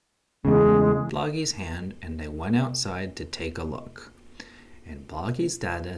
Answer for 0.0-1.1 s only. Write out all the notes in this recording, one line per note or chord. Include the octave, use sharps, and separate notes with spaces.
E2 C#3 G#3